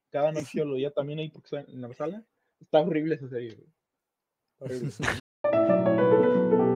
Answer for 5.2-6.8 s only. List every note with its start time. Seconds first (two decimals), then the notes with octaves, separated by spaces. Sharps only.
5.44 D5
5.53 A2 E5
5.68 F#3 D5
5.85 A2 C#5
5.98 F#3 B4
6.11 A4
6.18 B2 B4
6.35 F#3
6.51 B2 A4
6.59 G4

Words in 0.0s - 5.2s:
Cada noche yo lo veía también ahí porque estaba en la sala. Está horrible esa serie, güey. Horrible.